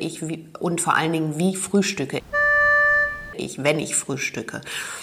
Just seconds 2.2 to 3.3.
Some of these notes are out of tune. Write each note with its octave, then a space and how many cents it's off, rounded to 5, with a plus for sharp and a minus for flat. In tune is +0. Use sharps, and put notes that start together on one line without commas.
D5 +0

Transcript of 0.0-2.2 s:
ich wie, und vor allen Dingen, wie frühstücke